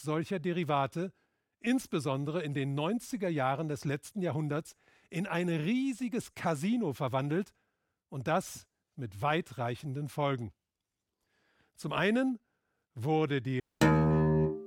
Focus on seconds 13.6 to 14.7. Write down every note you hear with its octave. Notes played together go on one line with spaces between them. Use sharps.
D#2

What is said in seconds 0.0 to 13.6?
solcher Derivate, insbesondere in den 90er Jahren des letzten Jahrhunderts, in ein riesiges Casino verwandelt und das mit weitreichenden Folgen. Zum einen wurde die